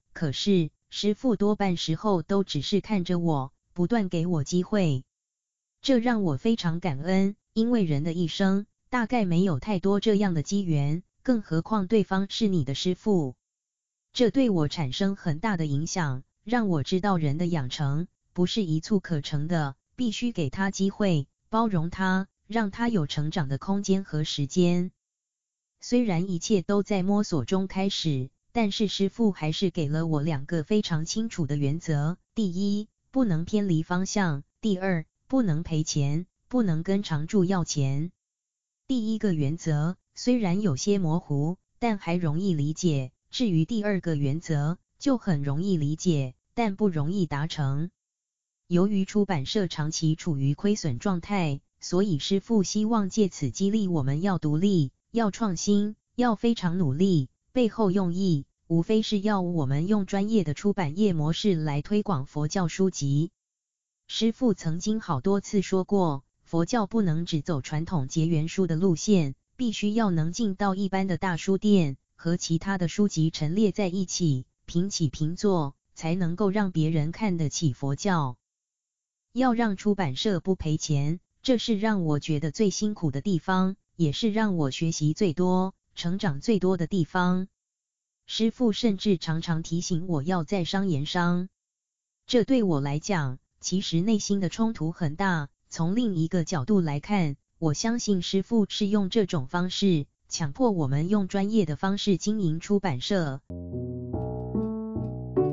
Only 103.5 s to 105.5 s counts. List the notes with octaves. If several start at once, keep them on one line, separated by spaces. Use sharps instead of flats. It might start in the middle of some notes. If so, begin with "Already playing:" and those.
Already playing: F2
B2
B1
A3
B1
D3 F#4